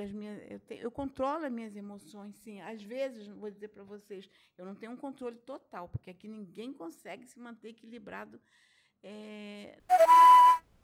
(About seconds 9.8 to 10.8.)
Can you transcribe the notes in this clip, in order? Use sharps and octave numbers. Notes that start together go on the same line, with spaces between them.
F#5
E5
B5